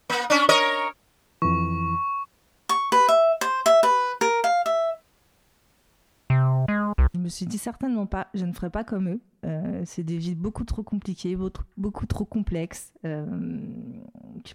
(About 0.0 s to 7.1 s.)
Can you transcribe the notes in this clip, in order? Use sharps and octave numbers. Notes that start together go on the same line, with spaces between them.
A#3
C#4 D4
A#4 C#5 D#5
F2 E3 C#6
C#6
B4
E5
C5
E5
B4
A#4
F5
E5
C3
G#3
C2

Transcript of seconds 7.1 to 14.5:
je me suis dit certainement pas, je ne ferai pas comme eux. c'est des vies beaucoup trop compliquées, beaucoup trop complexes, qui